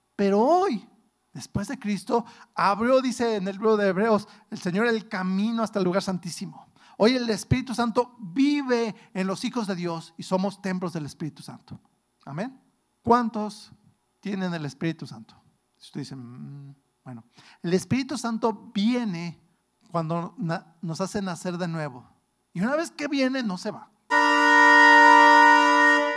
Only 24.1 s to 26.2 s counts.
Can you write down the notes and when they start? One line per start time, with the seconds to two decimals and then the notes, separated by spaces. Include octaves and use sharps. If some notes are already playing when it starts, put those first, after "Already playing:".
24.11 D4 A#4 A#5 B5